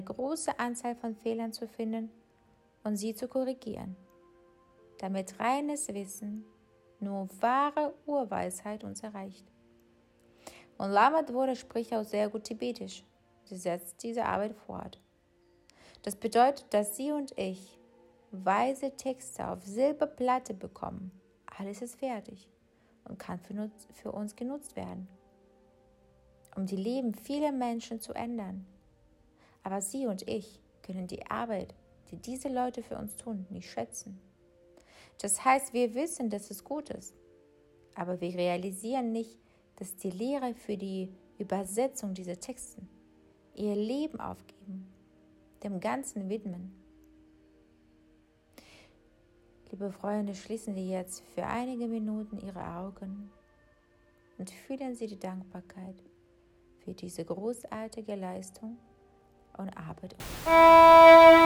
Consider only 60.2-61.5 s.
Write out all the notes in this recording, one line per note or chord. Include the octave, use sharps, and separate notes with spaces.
E4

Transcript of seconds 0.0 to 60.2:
große Anzahl von Fehlern zu finden und sie zu korrigieren, damit reines Wissen nur wahre Urweisheit uns erreicht. Und Lama Dvora spricht auch sehr gut Tibetisch. Sie setzt diese Arbeit fort. Das bedeutet, dass Sie und ich weise Texte auf Silberplatte bekommen. Alles ist fertig und kann für uns genutzt werden um die Leben vieler Menschen zu ändern. Aber Sie und ich können die Arbeit, die diese Leute für uns tun, nicht schätzen. Das heißt, wir wissen, dass es gut ist, aber wir realisieren nicht, dass die Lehrer für die Übersetzung dieser Texte ihr Leben aufgeben, dem Ganzen widmen. Liebe Freunde, schließen Sie jetzt für einige Minuten Ihre Augen und fühlen Sie die Dankbarkeit für diese großartige Leistung und Arbeit